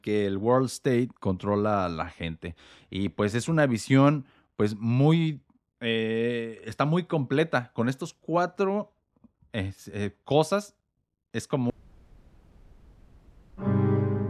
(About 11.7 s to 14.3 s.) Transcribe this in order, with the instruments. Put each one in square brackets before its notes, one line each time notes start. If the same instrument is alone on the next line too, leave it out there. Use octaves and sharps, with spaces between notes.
[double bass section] G#2 C3 G3 G#3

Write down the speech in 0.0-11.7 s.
que el World State controla a la gente. Y pues es una visión pues muy, eh, está muy completa. Con estos cuatro eh, cosas es como